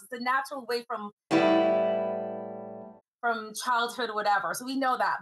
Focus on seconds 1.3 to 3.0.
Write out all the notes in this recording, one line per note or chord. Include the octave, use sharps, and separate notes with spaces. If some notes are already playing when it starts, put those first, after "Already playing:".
A2 G3 B3 E4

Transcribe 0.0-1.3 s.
It's a natural way from